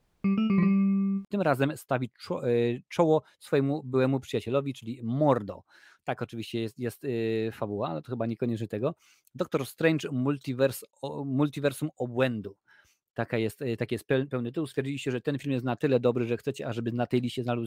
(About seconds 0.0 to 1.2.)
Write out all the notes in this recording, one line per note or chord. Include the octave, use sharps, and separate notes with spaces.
G3
A3
G3
F3
G3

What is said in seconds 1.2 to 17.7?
Tym razem stawi e, czoło swojemu byłemu przyjacielowi, czyli Mordo. Tak, oczywiście jest, jest yy, fabuła, ale to chyba niekoniecznie tego. Doktor Strange Multiverse, Multiversum Obłędu. Taka jest, e, taki jest pełny tytuł. Stwierdziliście, że ten film jest na tyle dobry, że chcecie, ażeby na tej liście znalazł